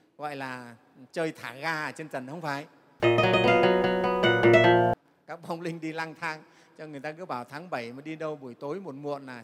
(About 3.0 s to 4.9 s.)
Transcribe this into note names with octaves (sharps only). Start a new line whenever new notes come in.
A#2 D#5
D#5
F#3
D#5
B3 F5
F#3
F#3
B3
A#2 F#5
A#2
E5
F3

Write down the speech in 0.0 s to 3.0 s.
gọi là, chơi thả ga ở trên trần, không phải.